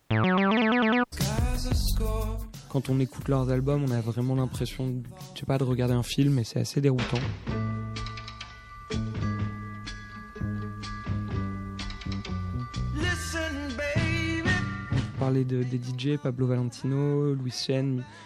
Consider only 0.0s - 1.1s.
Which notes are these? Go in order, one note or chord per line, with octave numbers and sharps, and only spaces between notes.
A2
F#3
G3
A3
B3
A3
B3
A3
B3